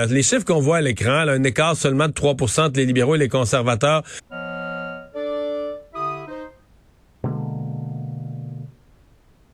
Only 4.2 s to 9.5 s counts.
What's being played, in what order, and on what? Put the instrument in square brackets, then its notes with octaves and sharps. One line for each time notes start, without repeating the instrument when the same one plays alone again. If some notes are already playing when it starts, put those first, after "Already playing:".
[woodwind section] F3 B3 C#5 D#5 F6
D4 A4 D5
D3 E4 G4 E5 D#6
D#4 C5
[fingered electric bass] B2 D3 G#3 A#3